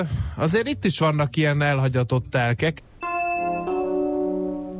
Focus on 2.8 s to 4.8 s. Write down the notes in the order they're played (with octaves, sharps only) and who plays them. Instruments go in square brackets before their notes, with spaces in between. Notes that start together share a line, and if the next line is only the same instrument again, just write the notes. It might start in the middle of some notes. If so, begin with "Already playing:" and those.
[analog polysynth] F4 E7
[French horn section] F2 G#2 F3
[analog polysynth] F#3 [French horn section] D4